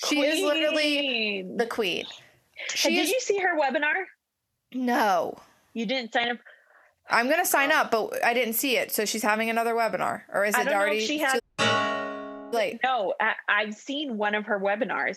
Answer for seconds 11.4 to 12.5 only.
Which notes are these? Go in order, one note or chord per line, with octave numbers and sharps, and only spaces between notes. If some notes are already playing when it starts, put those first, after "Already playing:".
G#3 C#4 A#4 E5 F#5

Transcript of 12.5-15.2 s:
late? No, I, I've seen one of her webinars.